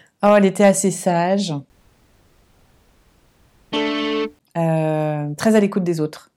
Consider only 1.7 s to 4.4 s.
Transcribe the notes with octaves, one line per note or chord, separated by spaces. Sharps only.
A3 D4 A4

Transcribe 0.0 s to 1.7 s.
Oh, elle était assez sage,